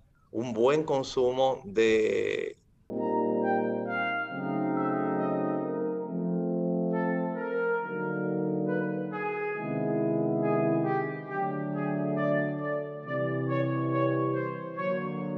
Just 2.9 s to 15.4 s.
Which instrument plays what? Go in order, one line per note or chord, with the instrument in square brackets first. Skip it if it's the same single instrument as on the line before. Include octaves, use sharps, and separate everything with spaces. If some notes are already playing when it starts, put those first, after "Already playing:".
Already playing: [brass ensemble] A#2 G3 C4 D#4
A#5
G5
F5
C#3 F#3 A3 C4 D#4
E5
D#5
A#4
F3 A3 C4
A4
A#4
D3 F#3 A#3 D#4
B4
G#4
C3 D#3 G#3 B3 E4
G#4
G4
D3 F#3 A3 G4
G#4
D5
D5
C3 E3 G3 D5
C#5
C#5
C5
D3 F#3 A#3 C#5